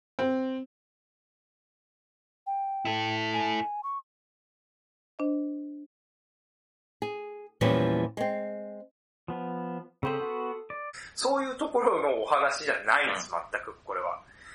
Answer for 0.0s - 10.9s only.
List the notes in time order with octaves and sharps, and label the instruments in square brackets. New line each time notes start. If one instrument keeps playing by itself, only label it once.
[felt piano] C4
[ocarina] G5
[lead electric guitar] E4 A4
[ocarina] G#5
C#6
[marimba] D4 C5 D#5
[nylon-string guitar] G#4
E2 A#2 E3 F3 G3 C#4
G#3 C4
[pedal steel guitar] F3 B3
[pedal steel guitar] C#3 C4 C5 [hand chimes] A4 C6 E6
[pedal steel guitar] B3 F#4
D5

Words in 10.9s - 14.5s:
そういうところのお話じゃないんです、全く、これは。